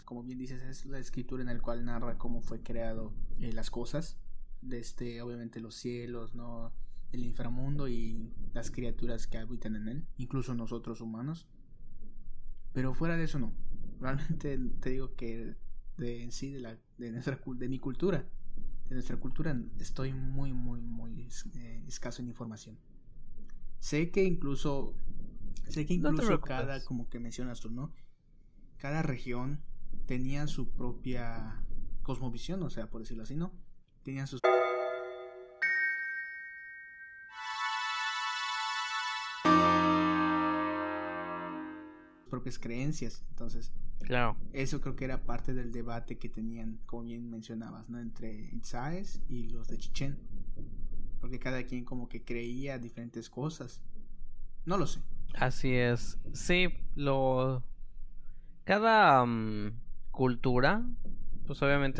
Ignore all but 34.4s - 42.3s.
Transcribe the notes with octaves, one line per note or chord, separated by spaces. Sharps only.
F#4 B4 D#5 E5 G5 D#6
G6 A#6 C#7
A5 B5 C#6 E6 F#6 A6
F2 D#4 D6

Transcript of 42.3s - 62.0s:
propias creencias, entonces, claro. Eso creo que era parte del debate que tenían, como bien mencionabas, ¿no? Entre Itzaes y los de Chichen. Porque cada quien como que creía diferentes cosas. No lo sé. Así es. Sí, lo. Cada mm, cultura, pues obviamente